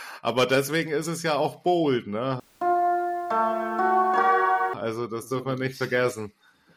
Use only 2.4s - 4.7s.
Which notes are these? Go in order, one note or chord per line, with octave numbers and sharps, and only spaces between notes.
F4
A3
F#4
F#4 A#4 C#5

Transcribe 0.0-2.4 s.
Aber deswegen ist es ja auch bold, ne?